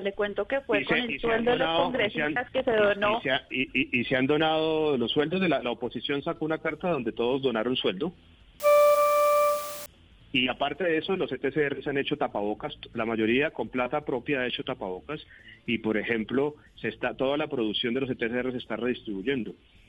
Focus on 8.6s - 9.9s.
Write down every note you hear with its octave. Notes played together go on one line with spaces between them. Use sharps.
D5
D5